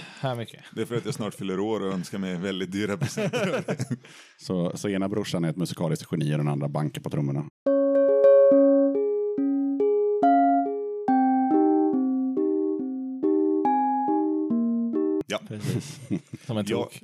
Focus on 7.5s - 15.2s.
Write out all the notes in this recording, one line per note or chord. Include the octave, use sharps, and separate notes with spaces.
C#4 C#5
C#5
G#4
C#5
C#4
G#4
C#4
G#4
C#4 F5
G#4
C4 G5
D#4 G4
C4
D#4 G4
C4
D#4 G4
C4 G#5
D#4 G4
A#3
D#4 G4